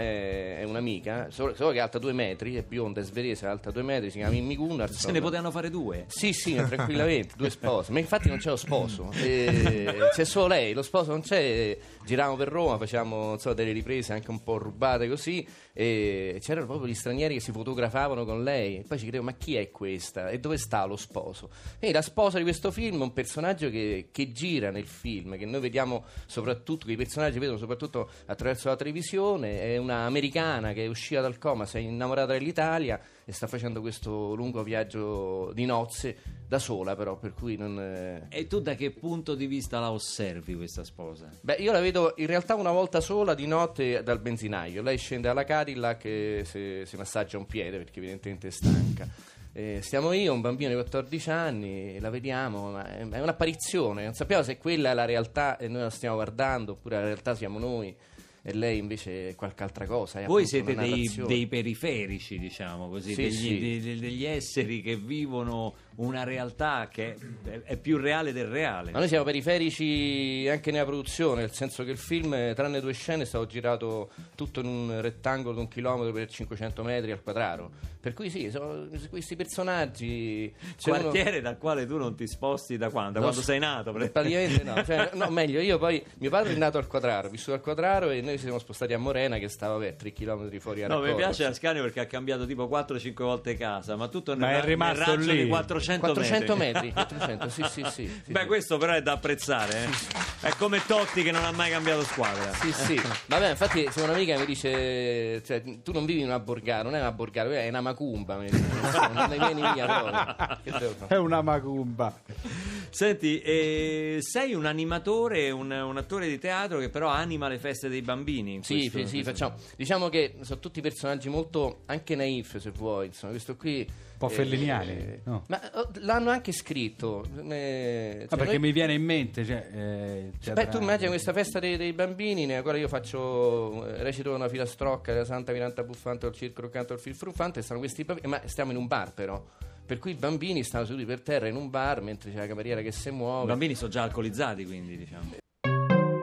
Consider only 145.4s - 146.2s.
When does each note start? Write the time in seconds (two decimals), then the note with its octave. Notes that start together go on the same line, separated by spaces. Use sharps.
145.64 C3 C#5
145.90 D#3 F#3 C5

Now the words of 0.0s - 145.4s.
è, è un'amica, solo, solo che è alta due metri, è bionda, è svedese, alta due metri, si chiama Mimmi Gunnarsson. Se ne potevano fare due. Sì, sì, tranquillamente, due spose. Ma infatti non c'è lo sposo, E c'è solo lei, lo sposo non c'è. Giravamo per Roma, facciamo non so, delle riprese anche un po' rubate così, e c'erano proprio gli stranieri che si fotografavano con lei. E poi ci credevo, ma chi è questa? E dove sta lo sposo? E la sposa di questo film è un personaggio che, che gira nel film, che noi vediamo soprattutto, che i personaggi vedono soprattutto attraverso la televisione. È una americana che è uscita dal coma, si è innamorata dell'Italia e sta facendo questo lungo viaggio di nozze da sola però, per cui non... eh, E tu da che punto di vista la osservi questa sposa? Beh, io la vedo in realtà una volta sola di notte dal benzinaio. Lei scende alla Cadillac e si, si massaggia un piede perché evidentemente è stanca. Eh, stiamo io, un bambino di 14 anni, la vediamo, ma è, è un'apparizione. Non sappiamo se quella è la realtà e noi la stiamo guardando oppure la realtà siamo noi e lei invece è qualche altra cosa. è Voi appunto siete una dei, narrazione. dei periferici, diciamo così, Sì, degli, sì. de- degli esseri che vivono una realtà che è, è più reale del reale. Ma noi siamo periferici anche nella produzione, nel senso che il film, tranne due scene, è stato girato tutto in un rettangolo di un chilometro per 500 metri al quadrato. Per cui sì, sono questi personaggi... c'è uno- Quartiere dal quale tu non ti sposti da quando? Da No, quando sei nato? Praticamente no, cioè, no, meglio, io poi, mio padre è nato al quadraro, vissuto al quadraro e noi ci siamo spostati a Morena che stava vabbè, 3 km fuori a No, mi Raccordo. piace Ascanio perché ha cambiato tipo 4-5 volte casa, ma tutto Ma nel, è rimasto nel raggio lì. di 400, 400 metri. metri, 400, sì, sì, sì. sì, Beh, questo però è da apprezzare, eh. È come Totti che non ha mai cambiato squadra. Sì, sì. Vabbè, infatti, se un'amica mi dice: cioè, tu non vivi in una borgata, non è una borgata, è una macumba. mi dice, non ne vieni via proprio. Che devo fare? È una macumba. Senti, eh, sei un animatore, un, un attore di teatro che però anima le feste dei bambini. in Sì, questo- sì, sì, questo- facciamo. Diciamo che sono tutti personaggi molto anche naif, se vuoi. Insomma, questo qui. Un po' felliniani, no? Ma oh, l'hanno anche scritto. eh, cioè, Ah, perché noi- mi viene in mente, cioè, eh, Beh, tu immagini questa festa dei, dei bambini nella quale io faccio, eh, recito una filastrocca della Santa Miranda Buffante, il circo canto, il fil fruffante, stanno questi bambini, ma stiamo in un bar però. Per cui i bambini stanno seduti per terra in un bar mentre c'è la cameriera che si I muove. bambini sono già alcolizzati, quindi diciamo.